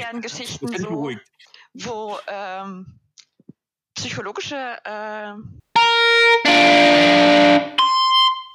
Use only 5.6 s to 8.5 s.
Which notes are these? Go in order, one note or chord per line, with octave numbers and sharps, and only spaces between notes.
A#4
D4 F4
C6